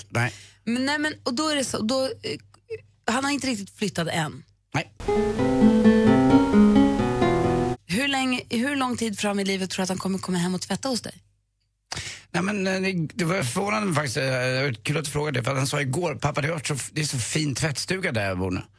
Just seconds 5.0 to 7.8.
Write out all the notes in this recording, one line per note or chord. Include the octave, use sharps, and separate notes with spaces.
G#4
A3
C3 B4
A3
A3
C3
C#4 A#4
G#3
C#4
B2
E2 F4
B2